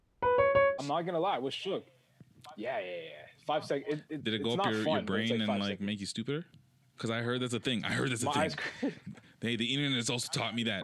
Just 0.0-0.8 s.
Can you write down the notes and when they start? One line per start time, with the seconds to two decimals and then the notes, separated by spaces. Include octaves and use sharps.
0.22 B4
0.38 C#5
0.55 C#5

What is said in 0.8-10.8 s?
I'm not gonna lie, I was shook. Yeah, yeah, yeah. Five seconds. It, it, Did it go up your, fun, your brain and like seconds. make you stupider? Because I heard that's a thing. I heard that's a My thing. Eyes- Hey, the internet has also taught me that.